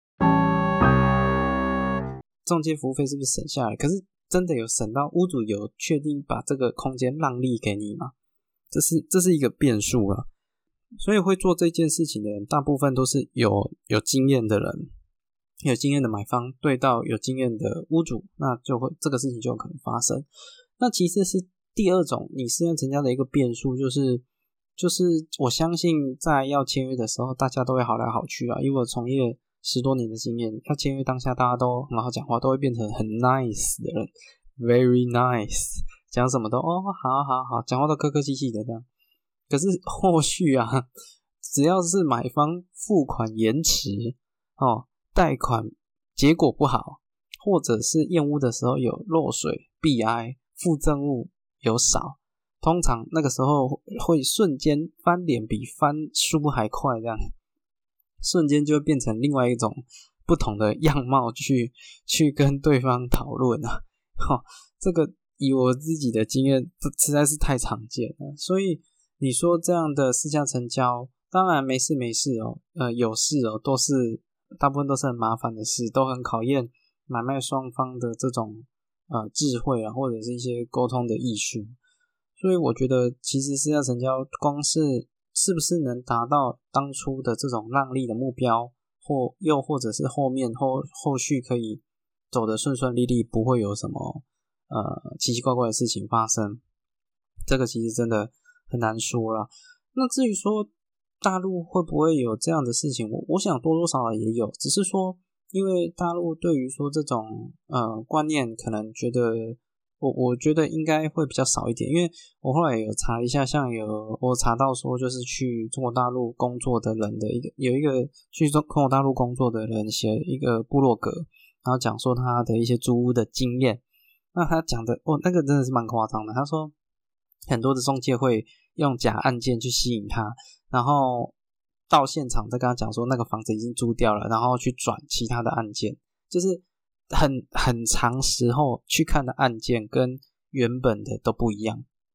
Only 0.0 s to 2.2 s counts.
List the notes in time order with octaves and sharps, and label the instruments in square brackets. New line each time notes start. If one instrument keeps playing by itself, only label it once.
[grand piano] A1 [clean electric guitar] G3 A5 [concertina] C#5
[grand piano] C2 D#6 G6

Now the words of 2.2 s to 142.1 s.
中介服务费是不是省下来？可是真的有省到屋主有确定把这个空间让利给你吗？这是这是一个变数了。所以会做这件事情的人，大部分都是有有经验的人，有经验的买方对到有经验的屋主，那就会这个事情就有可能发生。那其实是第二种你私人成交的一个变数，就是就是我相信在要签约的时候，大家都会好来好去啊，因为我从业。十多年的经验，要签约当下，大家都很好讲话，都会变成很 nice 的人，very nice，讲什么都哦，好好好，讲话都客客气气的这样。可是后续啊，只要是买方付款延迟哦，贷款结果不好，或者是验屋的时候有漏水、避癌、附赠物有少，通常那个时候会瞬间翻脸，比翻书还快这样。瞬间就会变成另外一种不同的样貌去去跟对方讨论啊！哈，这个以我自己的经验，实在是太常见了。所以你说这样的私下成交，当然没事没事哦，呃，有事哦，都是大部分都是很麻烦的事，都很考验买卖双方的这种呃智慧啊，或者是一些沟通的艺术。所以我觉得，其实私下成交光是。是不是能达到当初的这种让利的目标，或又或者是后面后后续可以走得顺顺利利，不会有什么呃奇奇怪怪的事情发生？这个其实真的很难说了。那至于说大陆会不会有这样的事情，我我想多多少少也有，只是说因为大陆对于说这种呃观念，可能觉得。我我觉得应该会比较少一点，因为我后来有查一下，像有我查到说，就是去中国大陆工作的人的一个有一个去中中国大陆工作的人写一个部落格，然后讲说他的一些租屋的经验。那他讲的哦，那个真的是蛮夸张的。他说很多的中介会用假案件去吸引他，然后到现场再跟他讲说那个房子已经租掉了，然后去转其他的案件，就是。很很长时候去看的案件跟原本的都不一样，